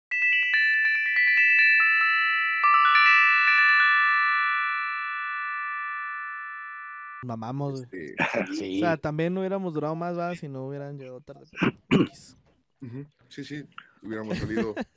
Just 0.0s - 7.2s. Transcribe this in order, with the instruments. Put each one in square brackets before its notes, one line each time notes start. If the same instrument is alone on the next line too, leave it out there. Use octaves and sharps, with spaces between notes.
[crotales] B6 E7
B6 E7
D7 F#7
B6 E7
A6 D7
B6
A6
A6 D7
A6 D7
B6
B6
A6 D7
B6 E7
E7
A6 D7
E6
E6
D6
E6
F#6
A6 D7
B6 E7
A6 D7
A6 D7
A6
F#6